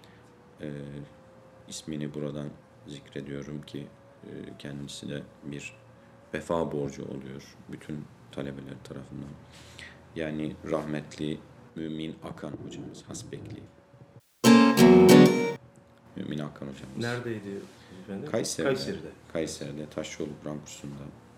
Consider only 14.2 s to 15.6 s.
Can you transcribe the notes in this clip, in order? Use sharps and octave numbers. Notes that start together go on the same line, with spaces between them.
A#3 C#4 A4 C5
E2 F#3 A#3
D3 F#3 G#3 B3 C#4 D4
A#4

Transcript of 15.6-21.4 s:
Mümin Akan hocamız. Neredeydi efendim? Kayseri'de. Kayseri'de. Kayseri'de Taşyolu Kur'an kursunda.